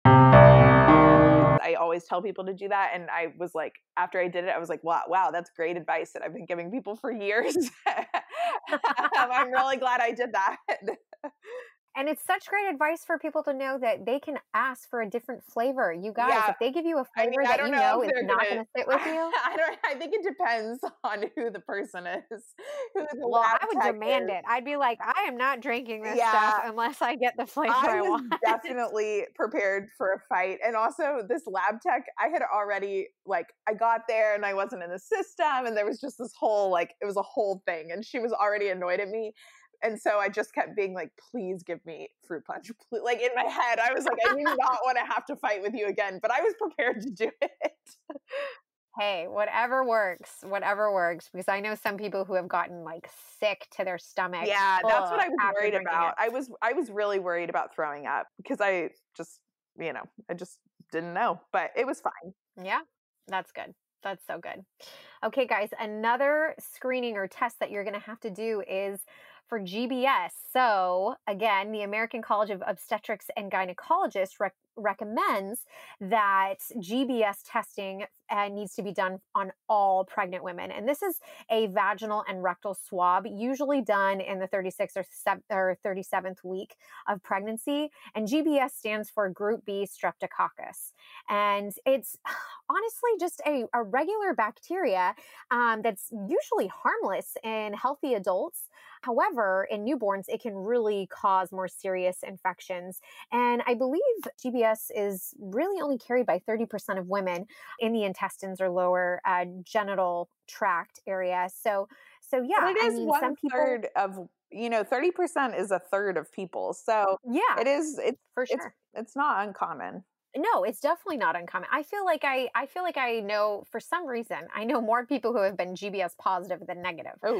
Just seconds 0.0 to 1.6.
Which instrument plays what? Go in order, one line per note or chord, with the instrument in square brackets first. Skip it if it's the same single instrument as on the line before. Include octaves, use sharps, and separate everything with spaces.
[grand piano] C3
C2
C3
D#3
C2
D#3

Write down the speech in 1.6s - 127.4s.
I always tell people to do that. And I was like, after I did it, I was like, wow, wow, that's great advice that I've been giving people for years. Um, I'm really glad I did that. And it's such great advice for people to know that they can ask for a different flavor. You guys, yeah. if they give you a flavor I mean, that you know, know is not going to sit with you, I don't. I think it depends on who the person is. Who the well, I would demand is. it. I'd be like, I am not drinking this yeah. stuff unless I get the flavor I, I want. Definitely prepared for a fight, and also this lab tech. I had already like I got there and I wasn't in the system, and there was just this whole like it was a whole thing, and she was already annoyed at me and so I just kept being like, please give me fruit punch. Like in my head, I was like, I do not want to have to fight with you again, but I was prepared to do it. hey, whatever works, whatever works. Because I know some people who have gotten like sick to their stomach. Yeah, that's what I was worried about. It. I was I was really worried about throwing up because I just, you know, I just didn't know. But it was fine. Yeah, that's good. That's so good. Okay, guys, another screening or test that you're going to have to do is for GBS. So, again, the American College of Obstetrics and Gynecologists rec- recommends that GBS testing uh, needs to be done on all pregnant women. And this is a vaginal and rectal swab, usually done in the 36th or, se- or 37th week of pregnancy. And GBS stands for Group B streptococcus. And it's honestly just a, a regular bacteria um, that's usually harmless in healthy adults. However, in newborns, it can really cause more serious infections. And I believe GBS is really only carried by 30% of women in the intestines or lower uh, genital tract area. So, so yeah, it is I mean, one some people, third of you know, 30% is a third of people. So yeah, it is, it's for sure. It's, it's not uncommon no it's definitely not uncommon i feel like i i feel like i know for some reason i know more people who have been gbs positive than negative oh